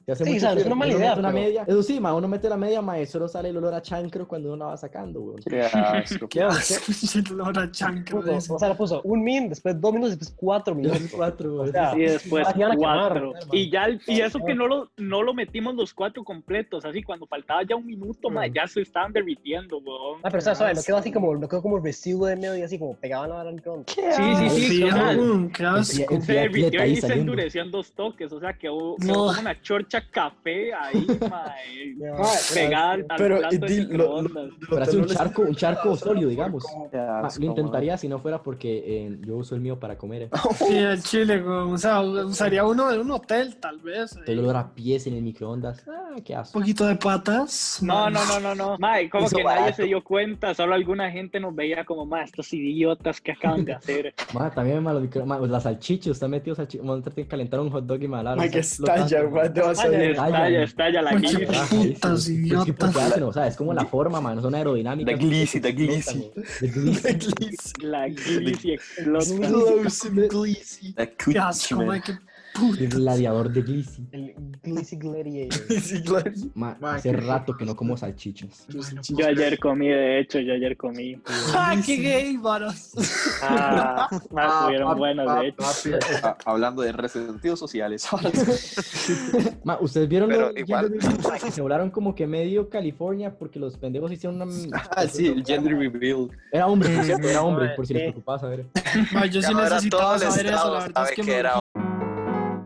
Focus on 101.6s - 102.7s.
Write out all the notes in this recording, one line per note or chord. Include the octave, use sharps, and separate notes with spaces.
G#2 F#3
G#1 A4
A4
G#2 F#3 B3
G#4